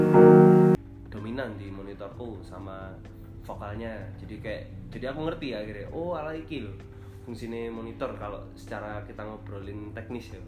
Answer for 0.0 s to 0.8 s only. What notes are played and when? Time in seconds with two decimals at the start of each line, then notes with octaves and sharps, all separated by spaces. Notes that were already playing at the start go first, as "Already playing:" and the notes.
Already playing: D#3 F#3 A#3
0.13 D#3 F#3 A#3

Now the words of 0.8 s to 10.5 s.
dominan di monitorku sama vokalnya. Jadi kayak jadi aku ngerti ya akhirnya. Oh, ala iki loh. Fungsinya monitor kalau secara kita ngobrolin teknis ya.